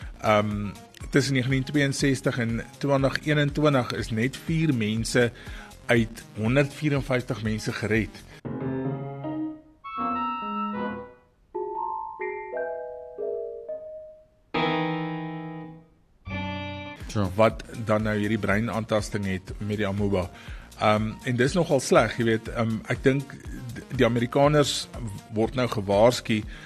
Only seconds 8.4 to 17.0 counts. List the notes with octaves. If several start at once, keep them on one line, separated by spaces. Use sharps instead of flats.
F1
C3
C#3
D#4
C#6 E6
F2 A#3 B3 C#4
A#5
G#3
F2 B2 B4
F4 F#4 G#4 A5
A5 A#5 C6
F#4 G#4 A5 A#6 C7 D7
B4 D#5 E5 G#5 G6
G#4 A#4 D5 E5
D#5
D#3 E3
F#2 B2 D4 D6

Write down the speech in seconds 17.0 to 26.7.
ja. wat dan nou hierdie breinaantasting het met die amoeba. Um en dis nogal sleg, jy weet, um ek dink die Amerikaners word nou gewaarsku